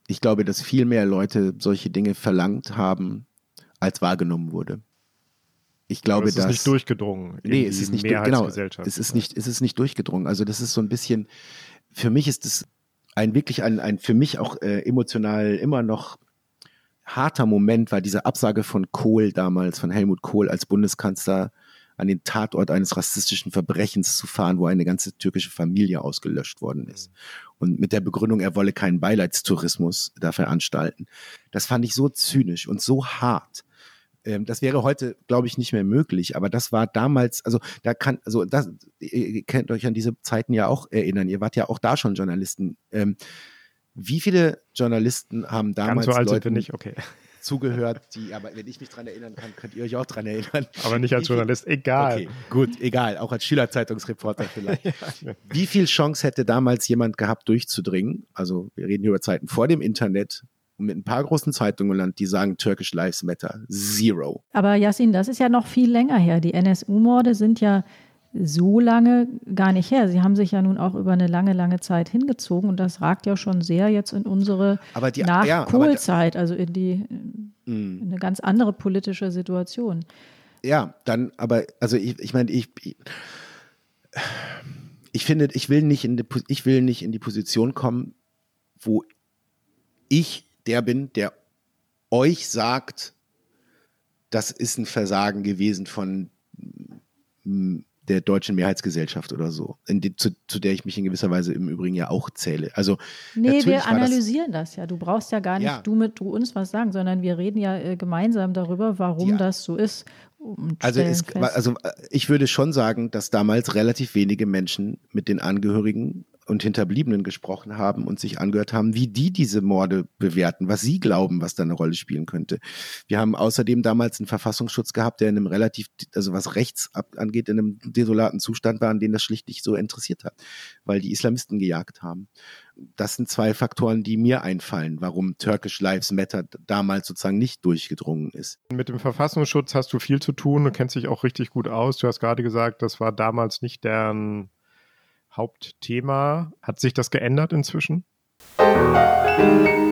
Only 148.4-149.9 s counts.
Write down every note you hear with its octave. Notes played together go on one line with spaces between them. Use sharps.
G#3 G4 A4 C5 D#5
E2 B2
D#5 F5 F#5
G#4 F#5 E7
D#3 G3 G#3
D#4 C#7